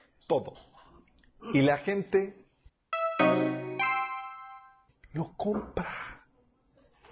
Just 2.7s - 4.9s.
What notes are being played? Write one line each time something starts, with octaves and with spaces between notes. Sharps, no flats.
E5
C3 F#3 D#4 C#6 B6 D#7
G5 C6 E6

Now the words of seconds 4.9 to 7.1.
lo compra.